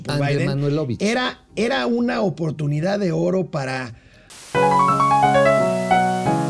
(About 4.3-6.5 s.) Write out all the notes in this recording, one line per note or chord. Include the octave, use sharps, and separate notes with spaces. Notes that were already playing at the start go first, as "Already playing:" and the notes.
C#3 F#3 B4
G#5
B5
C#6
C#3 G#3 E6
C#6
G#5
C#3 G#3 F#5
C#5
E5
B2 F#3
B2 F#3 F#5
C#3 E3 G#3 G#5